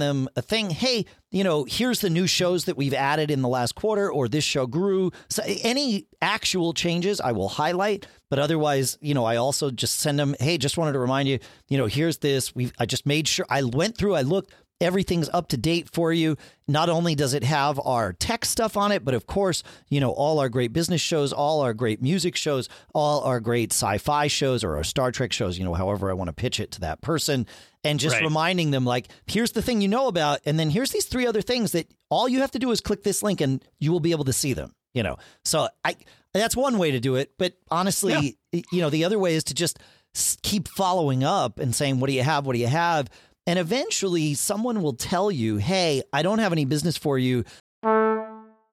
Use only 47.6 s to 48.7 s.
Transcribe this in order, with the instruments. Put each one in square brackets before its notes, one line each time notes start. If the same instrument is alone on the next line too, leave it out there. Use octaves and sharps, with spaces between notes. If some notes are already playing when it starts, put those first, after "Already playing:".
[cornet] A3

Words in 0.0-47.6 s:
them a thing. Hey, you know, here's the new shows that we've added in the last quarter, or this show grew. So any actual changes I will highlight, but otherwise, you know, I also just send them. Hey, just wanted to remind you, you know, here's this. We I just made sure I went through, I looked, Everything's up to date for you. Not only does it have our tech stuff on it, but of course, you know, all our great business shows, all our great music shows, all our great sci fi shows or our Star Trek shows, you know, however I want to pitch it to that person. And just right. reminding them, like, here's the thing you know about. And then here's these three other things that all you have to do is click this link and you will be able to see them, you know. So I, that's one way to do it. But honestly, yeah. you know, the other way is to just keep following up and saying, what do you have? What do you have? And eventually someone will tell you, hey, I don't have any business for you